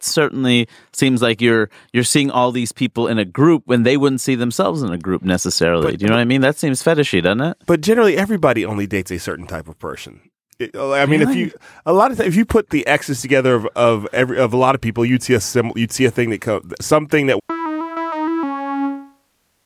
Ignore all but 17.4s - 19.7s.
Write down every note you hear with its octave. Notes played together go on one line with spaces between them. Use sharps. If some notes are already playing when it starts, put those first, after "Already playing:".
E4
D#4
E4
E4
D#4
E4
C#4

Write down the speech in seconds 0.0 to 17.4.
certainly seems like you're you're seeing all these people in a group when they wouldn't see themselves in a group necessarily. But- Do you know what I mean? That seems fetishy, doesn't it? but generally, everybody only dates a certain type of person. It- uh, I mean, if you a lot of times, if you put the X's together of, of every of a lot of people, you'd see a sim, you'd see a thing that co- something that